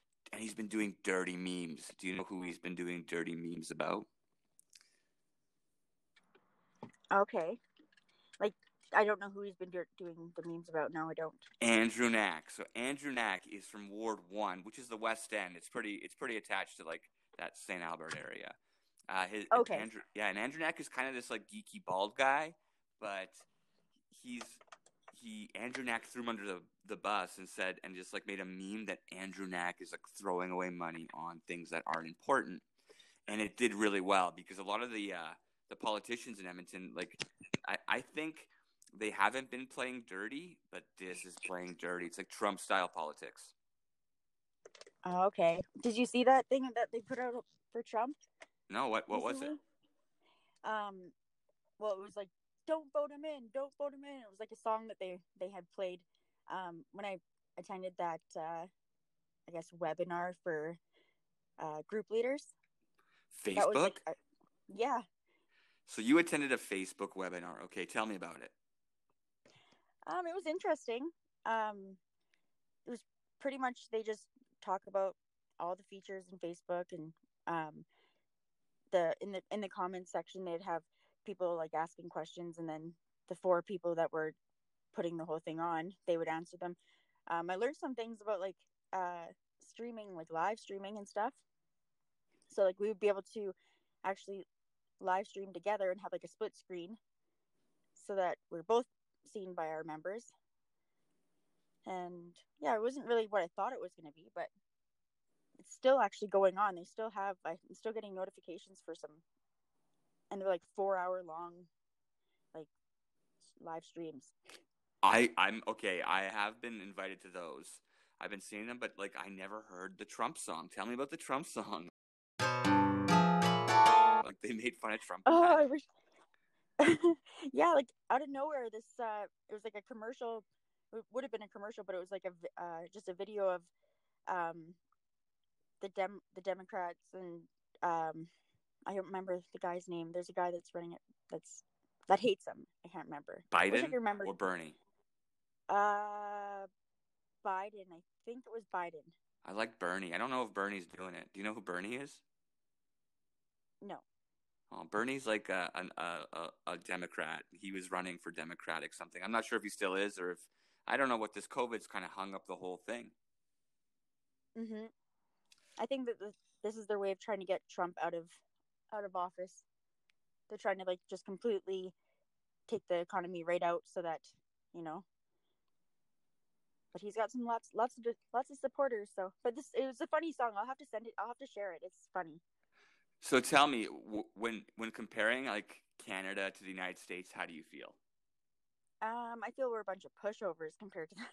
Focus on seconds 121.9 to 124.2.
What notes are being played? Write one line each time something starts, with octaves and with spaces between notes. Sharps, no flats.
B2 C5 C#5
G2
F3 G#4 E5
A#2 C#5 E5 B5
E4 F#4 A4 C#5 D5
A3 A#3 F4 D#5 F5 G#5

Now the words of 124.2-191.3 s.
Like they made fun of Trump. Oh, I wish yeah, like out of nowhere, this uh, it was like a commercial. It would have been a commercial, but it was like a uh, just a video of um, the dem the Democrats and um I don't remember the guy's name. There's a guy that's running it that's that hates him. I can't remember. Biden I remember. or Bernie? Uh Biden. I think it was Biden. I like Bernie. I don't know if Bernie's doing it. Do you know who Bernie is? No. Oh, Bernie's like a, a, a, a Democrat. He was running for Democratic something. I'm not sure if he still is or if I don't know what this COVID's kind of hung up the whole thing. Mhm. I think that the this is their way of trying to get Trump out of out of office. They're trying to like just completely take the economy right out so that you know. But he's got some lots lots of lots of supporters. So, but this it was a funny song. I'll have to send it. I'll have to share it. It's funny. So tell me, when when comparing like Canada to the United States, how do you feel? Um, I feel we're a bunch of pushovers compared to